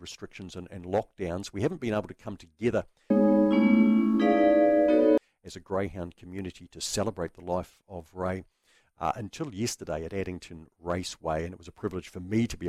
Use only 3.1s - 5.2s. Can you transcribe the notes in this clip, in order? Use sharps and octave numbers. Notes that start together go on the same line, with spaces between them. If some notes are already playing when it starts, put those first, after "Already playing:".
Already playing: G#3 B3 D#4 G#4 C#5
A3 C#4 E4
D#4 G#4 B4 D5 F5
B3 D#4 F#4 A4 C#5